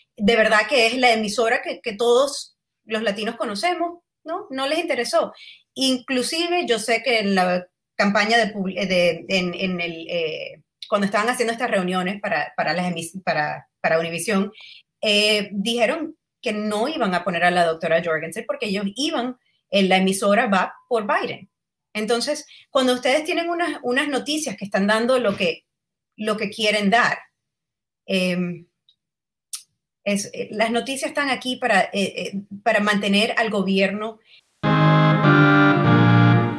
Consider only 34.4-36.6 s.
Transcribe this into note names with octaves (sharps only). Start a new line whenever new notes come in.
D#3 G#3 C4
D3 G3 D4 F4
A#2 F3 G#3 D4